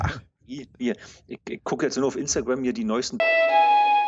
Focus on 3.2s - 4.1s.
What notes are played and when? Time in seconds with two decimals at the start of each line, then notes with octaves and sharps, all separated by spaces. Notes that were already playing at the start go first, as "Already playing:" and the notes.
Already playing: E5
3.52 G#5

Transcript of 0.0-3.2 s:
ach, wie, ich, ich gucke jetzt nur auf Instagram mir die neuesten